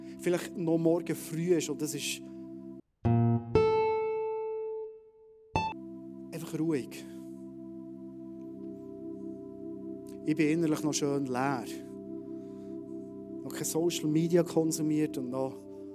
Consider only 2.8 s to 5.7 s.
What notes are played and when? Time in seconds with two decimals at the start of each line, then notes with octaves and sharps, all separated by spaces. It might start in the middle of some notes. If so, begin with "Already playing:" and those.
3.05 A#2
3.55 A4
5.56 A5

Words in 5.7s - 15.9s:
einfach ruhig. Ich bin innerlich noch schön leer. Noch keine Social Media konsumiert und noch